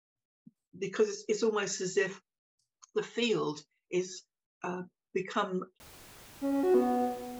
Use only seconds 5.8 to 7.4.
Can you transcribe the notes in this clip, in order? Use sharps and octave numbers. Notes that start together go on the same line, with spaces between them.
C#4
C#4
F#4
B3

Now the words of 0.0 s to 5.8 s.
Because it's, it's almost as if the field is uh, become